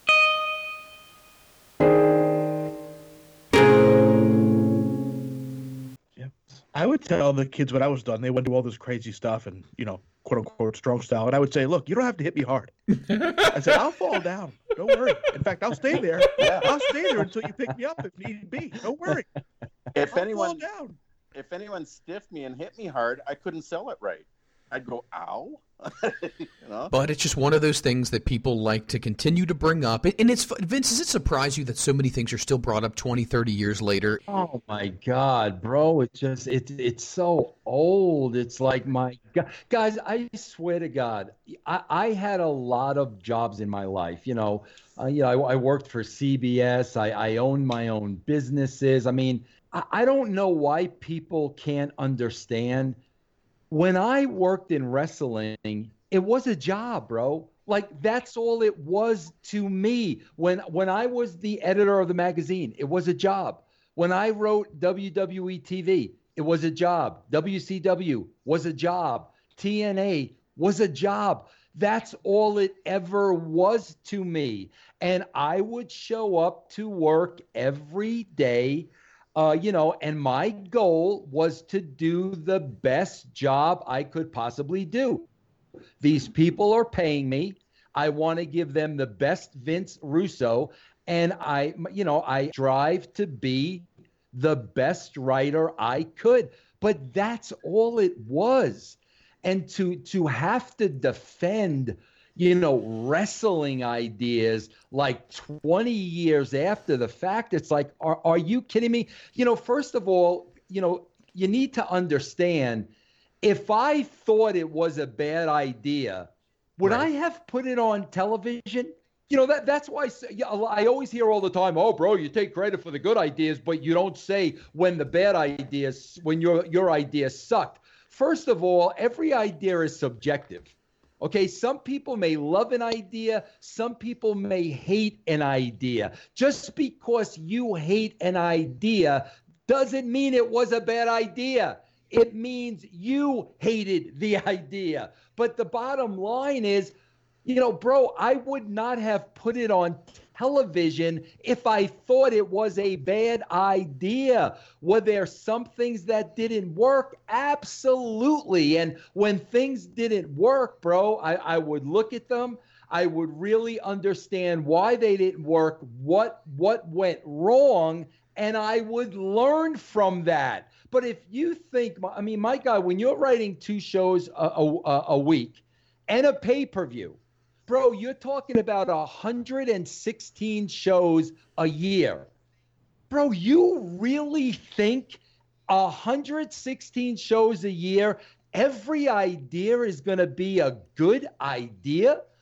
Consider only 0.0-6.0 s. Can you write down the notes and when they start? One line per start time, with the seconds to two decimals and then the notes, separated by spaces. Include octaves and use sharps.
0.09 D#5
1.80 D#3 D4 G#4 C5
3.53 A2 C3 C#4 G#4 A#4